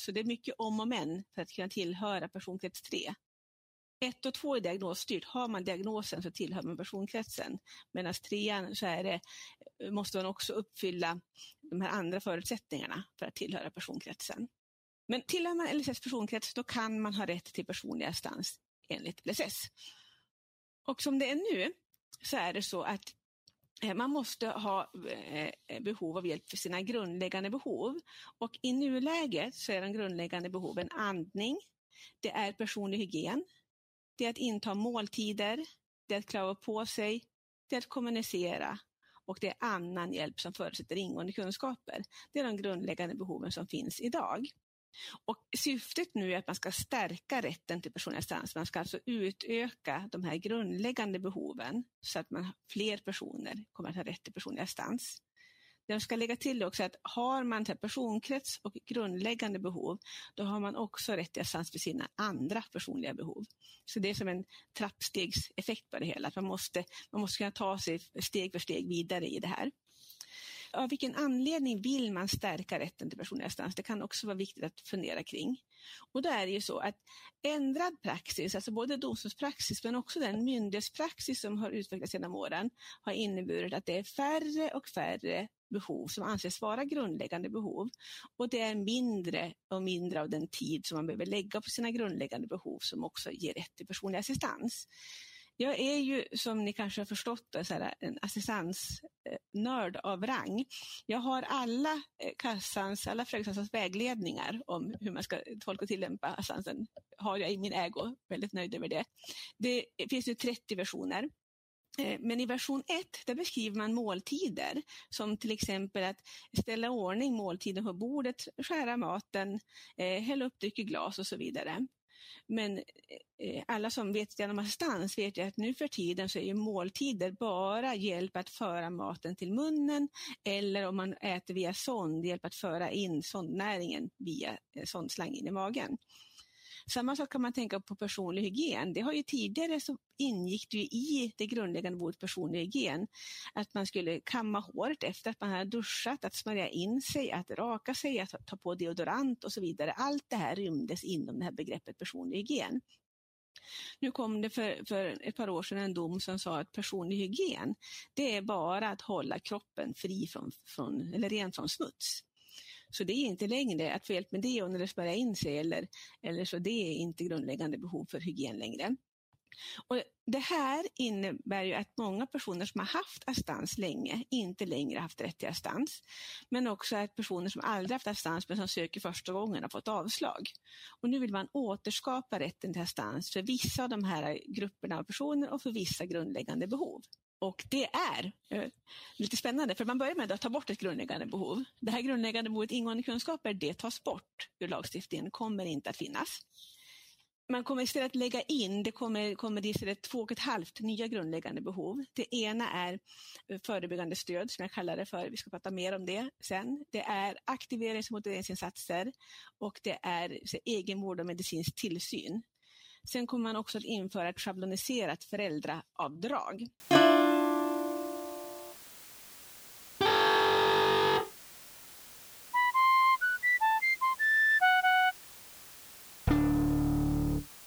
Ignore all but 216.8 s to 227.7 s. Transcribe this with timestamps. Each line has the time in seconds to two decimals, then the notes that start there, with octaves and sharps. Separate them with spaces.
216.91 D4 E4 F4
220.01 G4 A4
222.54 B5
222.74 C6
223.21 F#6
223.43 B6
223.61 A5
223.81 C7
224.01 C6
224.19 A6
224.61 F#5
224.83 F#5
226.27 D1 D4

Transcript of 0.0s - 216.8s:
Så det är mycket om och men för att kunna tillhöra personkrets 3. 1 och 2 är diagnosstyrt. Har man diagnosen så tillhör man personkretsen. Medan 3 så är det, måste man också uppfylla de här andra förutsättningarna för att tillhöra personkretsen. Men tillhör man LSS personkrets då kan man ha rätt till personlig assistans enligt LSS. Och som det är nu så är det så att eh, man måste ha eh, behov av hjälp för sina grundläggande behov. Och i nuläget så är de grundläggande behoven andning, det är personlig hygien, det är att inta måltider, det är att klara på sig, det är att kommunicera och det är annan hjälp som förutsätter ingående kunskaper. Det är de grundläggande behoven som finns idag. Och syftet nu är att man ska stärka rätten till personlig assistans. Man ska alltså utöka de här grundläggande behoven så att man, fler personer kommer att ha rätt till personlig assistans. Jag ska lägga till också att har man personkrets och grundläggande behov, då har man också rätt till assistans för sina andra personliga behov. Så det är som en trappstegseffekt på det hela, att man måste, man måste kunna ta sig steg för steg vidare i det här. Av vilken anledning vill man stärka rätten till personlig assistans? Det kan också vara viktigt att fundera kring. Och då är det ju så att ändrad praxis, alltså både domstolspraxis men också den myndighetspraxis som har utvecklats genom åren, har inneburit att det är färre och färre behov som anses vara grundläggande behov. Och det är mindre och mindre av den tid som man behöver lägga på sina grundläggande behov som också ger rätt till personlig assistans. Jag är ju, som ni kanske har förstått, en assistansnörd av rang. Jag har alla eh, kassans, alla Försäkringskassans vägledningar om hur man ska tolka och tillämpa assistansen har jag i min ägo. Väldigt nöjd över det. Det finns nu 30 versioner. Eh, men i version 1 där beskriver man måltider som till exempel att ställa ordning måltiden på bordet, skära maten, eh, hälla upp dryck i glas och så vidare. Men eh, eh, alla som vet genom assistans vet ju att nu för tiden så är ju måltider bara hjälp att föra maten till munnen eller om man äter via sond, hjälp att föra in sondnäringen via eh, sondslang in i magen. Samma sak kan man tänka på personlig hygien. Det har ju tidigare så ingick det i det grundläggande behovet personlig hygien att man skulle kamma håret efter att man hade duschat, att smörja in sig, att raka sig, att ta på deodorant och så vidare. Allt det här rymdes inom det här begreppet personlig hygien. Nu kom det för, för ett par år sedan en dom som sa att personlig hygien, det är bara att hålla kroppen fri från, från eller ren från smuts. Så det är inte längre att få hjälp med det och när det spärrar in sig eller, eller så, det är inte grundläggande behov för hygien längre. Och det här innebär ju att många personer som har haft assistans länge inte längre haft rätt till assistans. Men också att personer som aldrig haft assistans men som söker första gången har fått avslag. Och nu vill man återskapa rätten till assistans för vissa av de här grupperna av personer och för vissa grundläggande behov. Och det är eh, lite spännande, för man börjar med att ta bort ett grundläggande behov. Det här grundläggande behovet ingående kunskaper, det tas bort ur lagstiftningen, kommer inte att finnas man kommer istället lägga in, det kommer, kommer istället två och ett halvt nya grundläggande behov. Det ena är eh, förebyggande stöd, som jag kallar det för, vi ska prata mer om det sen. Det är aktiverings och motiveringsinsatser och det är egenvård och medicinsk tillsyn. Sen kommer man också att införa ett schabloniserat föräldraavdrag.